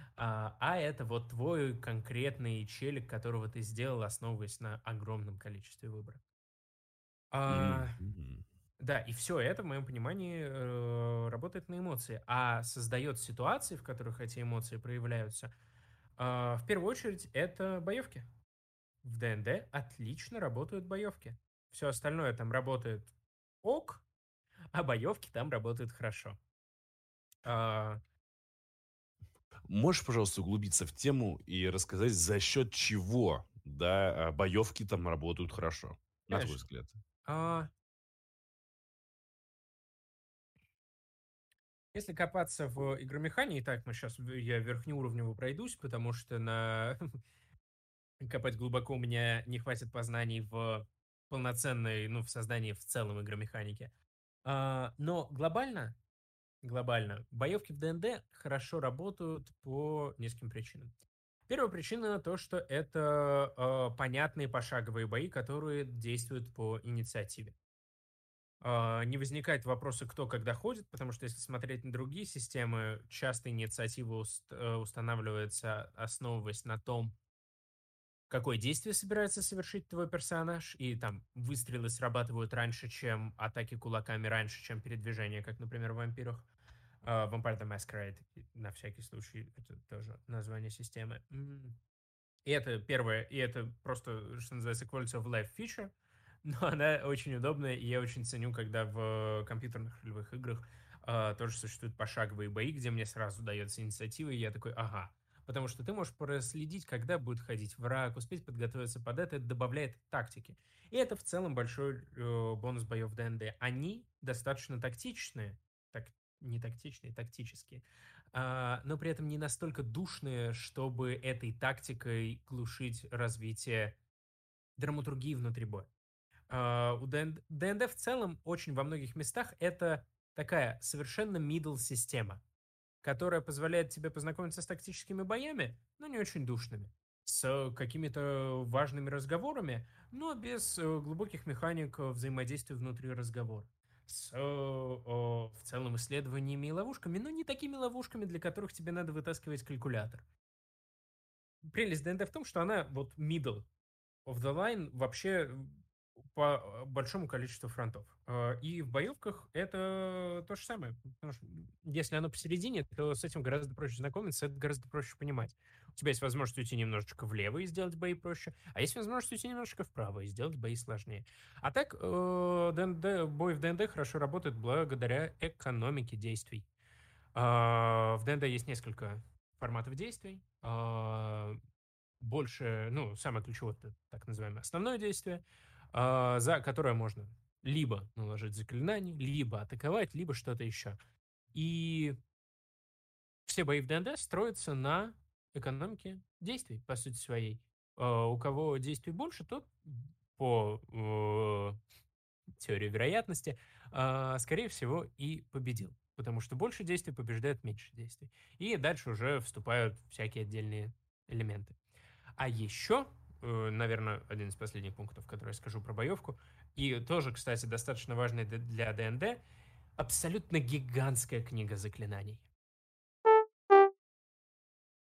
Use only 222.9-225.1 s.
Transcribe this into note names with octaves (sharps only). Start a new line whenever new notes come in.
A4
G4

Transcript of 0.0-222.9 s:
а, а это вот твой конкретный челик, которого ты сделал, основываясь на огромном количестве выбора. А, mm-hmm. Да, и все это, в моем понимании, э, работает на эмоции, а создает ситуации, в которых эти эмоции проявляются. Э, в первую очередь, это боевки. В ДНД отлично работают боевки. Все остальное там работает ок, а боевки там работают хорошо. А... Можешь, пожалуйста, углубиться в тему и рассказать, за счет чего да, а, боевки там работают хорошо, на твой взгляд? А, Если копаться в игромехании, так, мы сейчас, я верхнеуровнево пройдусь, потому что на копать глубоко у меня не хватит познаний в полноценной, ну, в создании в целом игромеханики. А, но глобально, глобально, боевки в ДНД хорошо работают по нескольким причинам. Первая причина то, что это э, понятные пошаговые бои, которые действуют по инициативе. А, не возникает вопроса, кто когда ходит, потому что если смотреть на другие системы, часто инициатива уст, э, устанавливается, основываясь на том, какое действие собирается совершить твой персонаж, и там выстрелы срабатывают раньше, чем атаки кулаками, раньше, чем передвижение, как, например, в вампирах. Uh, Vampire the Masquerade, на всякий случай, это тоже название системы. И это первое, и это просто, что называется, quality of life feature, но она очень удобная, и я очень ценю, когда в компьютерных ролевых играх э, тоже существуют пошаговые бои, где мне сразу дается инициатива, и я такой, ага. Потому что ты можешь проследить, когда будет ходить враг, успеть подготовиться под это, это добавляет тактики. И это в целом большой э, бонус боев ДНД. Они достаточно тактичные, так, не тактичные, тактические, а, но при этом не настолько душные, чтобы этой тактикой глушить развитие драматургии внутри боя. Uh, у ДНД, ДНД в целом очень во многих местах это такая совершенно middle система, которая позволяет тебе познакомиться с тактическими боями, но не очень душными, с какими-то важными разговорами, но без uh, глубоких механик взаимодействия внутри разговора. С uh, в целом исследованиями и ловушками, но не такими ловушками, для которых тебе надо вытаскивать калькулятор. Прелесть ДНД в том, что она вот middle of the line вообще по э, большому количеству фронтов. Э, и в боевках это то же самое. Потому что если оно посередине, то с этим гораздо проще знакомиться, это гораздо проще понимать. У тебя есть возможность уйти немножечко влево и сделать бои проще, а есть возможность уйти немножечко вправо и сделать бои сложнее. А так, ДНД, э, бой в ДНД хорошо работает благодаря экономике действий. В ДНД есть несколько форматов действий. Больше, ну, самое ключевое, это так называемое основное действие— а, за которое можно либо наложить заклинание, либо атаковать, либо что-то еще. И все бои в ДНД строятся на экономике действий, по сути своей. А, у кого действий больше, тот по э, теории вероятности, э, скорее всего, и победил. Потому что больше действий побеждает меньше действий. И дальше уже вступают всякие отдельные элементы. А еще наверное, один из последних пунктов, который я скажу про боевку. И тоже, кстати, достаточно важный для ДНД. Абсолютно гигантская книга заклинаний.